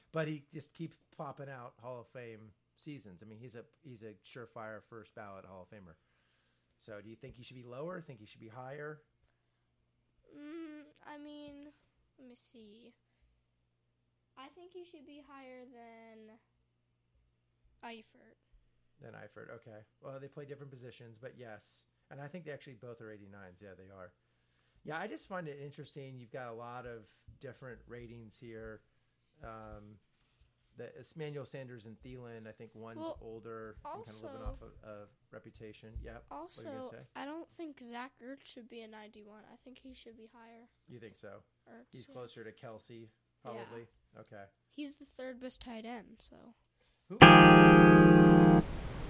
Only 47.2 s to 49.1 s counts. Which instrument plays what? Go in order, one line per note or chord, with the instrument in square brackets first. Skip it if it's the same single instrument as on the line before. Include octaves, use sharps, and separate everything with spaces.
[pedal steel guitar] D#3 F3 G#3 G4 G#4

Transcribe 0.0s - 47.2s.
but he just keeps popping out hall of fame seasons. I mean he's a he's a surefire first ballot hall of famer. So do you think he should be lower? Think he should be higher Mm, I mean, let me see. I think you should be higher than Eifert. than Eifert. Okay. Well, they play different positions, but yes. And I think they actually both are 89s. Yeah, they are. Yeah, I just find it interesting. You've got a lot of different ratings here. Um, the it's Manuel Sanders and Thielen. I think one's Well, older and kind of living also- off of a reputation. Yeah. Also, what are you say? I don't think Zach Ertz should be a 91. I think he should be higher. You think so? Ertz. He's yeah. closer to Kelce, probably. Okay. He's the third best tight end, so. Who